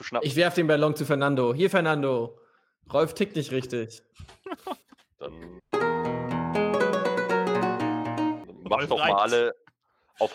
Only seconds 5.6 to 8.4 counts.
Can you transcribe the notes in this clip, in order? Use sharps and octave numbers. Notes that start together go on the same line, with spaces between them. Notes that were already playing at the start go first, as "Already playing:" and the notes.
G#4
E2 A#4
B2
E2
G#3
C#5
F#3 B4
C#5
F#3 B4
B4
F#3 A#4
G#4
A#2
F#4
A#2 D#4
A#2
D#4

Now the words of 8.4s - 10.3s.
macht doch mal alle auf